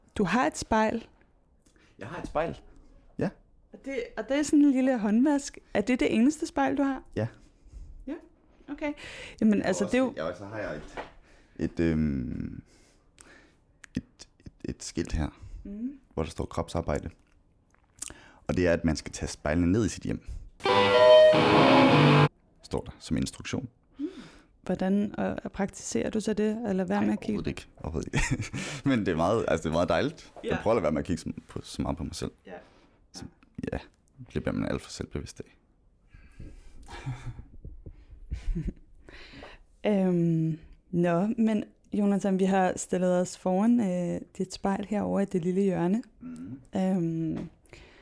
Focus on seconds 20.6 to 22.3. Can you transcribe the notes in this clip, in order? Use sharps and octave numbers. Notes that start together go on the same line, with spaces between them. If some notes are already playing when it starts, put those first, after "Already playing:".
G4 B4
D#5
E2 D#3 D#4 G#4 B4
C4 C#4 E4 F4
D3 B3